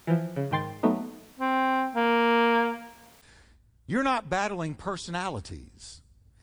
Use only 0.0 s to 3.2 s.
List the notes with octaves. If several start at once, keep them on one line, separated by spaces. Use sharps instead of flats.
E3 F3
C#3
G#2 D#3 G5 C6 A6
F#3 A3 B3 D#4
C4
A#3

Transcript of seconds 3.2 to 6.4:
You're not battling personalities.